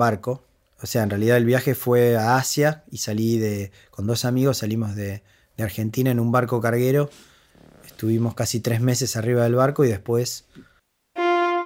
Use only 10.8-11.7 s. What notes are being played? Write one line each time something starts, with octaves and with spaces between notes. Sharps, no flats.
F4